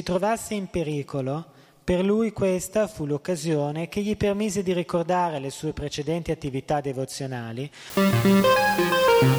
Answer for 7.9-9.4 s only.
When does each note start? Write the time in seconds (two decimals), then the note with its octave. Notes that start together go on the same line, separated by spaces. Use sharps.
7.97 G3
8.13 A#2
8.25 G3
8.44 C5
8.56 G#5
8.78 F3
8.92 C5
9.08 A#4
9.22 C3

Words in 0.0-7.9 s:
trovasse in pericolo, per lui questa fu l'occasione che gli permise di ricordare le sue precedenti attività devozionali